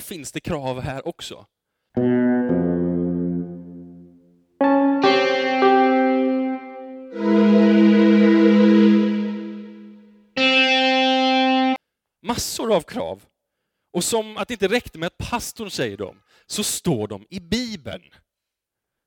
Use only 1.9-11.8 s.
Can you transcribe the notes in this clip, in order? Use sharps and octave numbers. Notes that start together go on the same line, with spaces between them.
B2
F2
C#4 A5
C4 G4 C#5
G4
G#3 E4 A#4 B4
C4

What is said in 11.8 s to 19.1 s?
Massor av krav. Och som att det inte räckte med att pastorn säger dem, så står de i Bibeln.